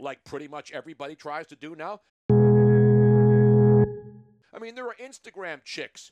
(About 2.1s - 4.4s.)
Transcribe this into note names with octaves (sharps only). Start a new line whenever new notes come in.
B2 G#3 G#4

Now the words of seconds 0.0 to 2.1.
like pretty much everybody tries to do now.